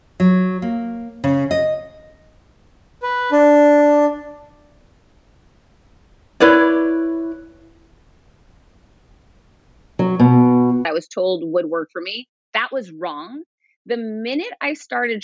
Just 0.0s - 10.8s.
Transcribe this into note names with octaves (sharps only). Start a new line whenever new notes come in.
F#3
A#3
C#3
D#5
B4
D4
E4 B4 C#5 D5
F#3
B2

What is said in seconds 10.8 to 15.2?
I was told would work for me. That was wrong the minute I started